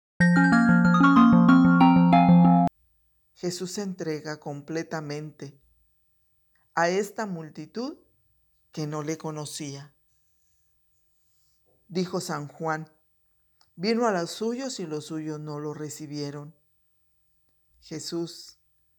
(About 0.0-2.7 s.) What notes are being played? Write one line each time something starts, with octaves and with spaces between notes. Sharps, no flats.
F3 G6 A#6
C#4 F6
G6
A#3 F6 G#6
F3
F3 F6
D#6
C#4 C#6 F6
A#3 C6 D#6
F3
C4 C#6 F6
F3
C4 G5 A#5
F3
C4 F5 G#5
F3
C4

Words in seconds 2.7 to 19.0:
Jesús se entrega completamente a esta multitud que no le conocía. Dijo San Juan, Vino a los suyos y los suyos no lo recibieron. Jesús,